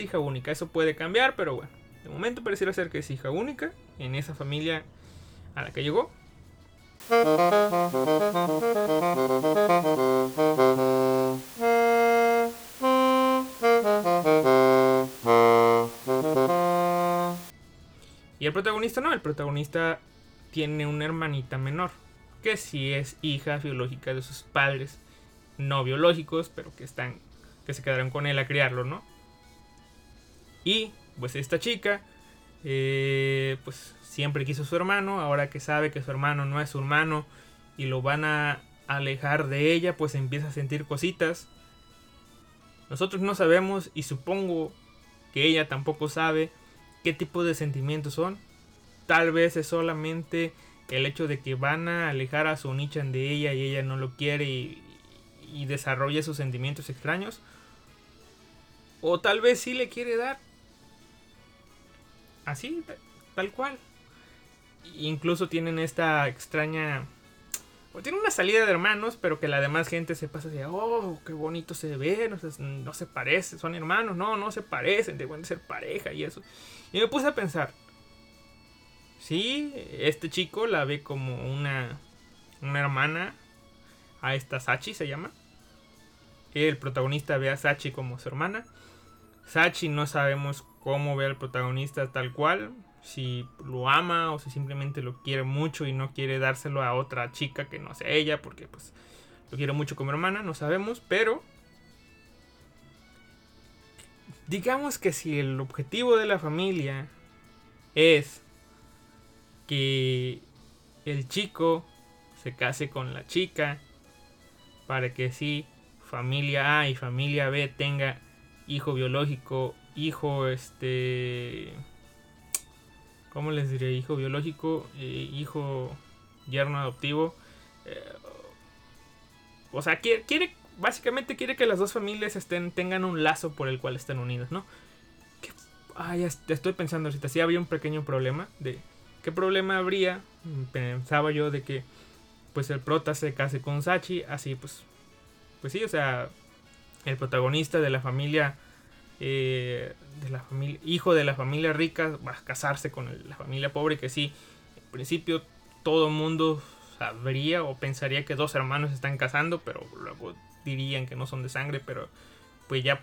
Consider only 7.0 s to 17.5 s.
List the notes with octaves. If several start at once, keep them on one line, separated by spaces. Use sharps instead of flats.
A#3
D#3
F3
G#3
F3
C3
D#3
G#3
F3
D#3
A#3
G#3
D#3
F3
C3
C3
D#3
G#3
F3
D#3
C3
D#3
C3
C3
A#3
C4
A#3
G#3
F3
D#3
C3
A#2
C3
D#3
C3
F3